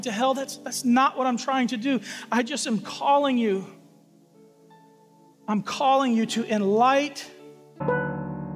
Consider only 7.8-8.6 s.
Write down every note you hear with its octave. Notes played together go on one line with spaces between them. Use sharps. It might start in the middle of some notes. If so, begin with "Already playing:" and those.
Already playing: D#2 D3 F#3
B4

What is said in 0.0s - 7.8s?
to hell. That's, that's not what I'm trying to do. I just am calling you. I'm calling you to, in light